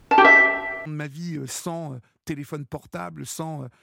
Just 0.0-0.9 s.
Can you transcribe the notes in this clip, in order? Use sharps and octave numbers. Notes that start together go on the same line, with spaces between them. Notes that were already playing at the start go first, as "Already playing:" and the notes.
A5
G4
E5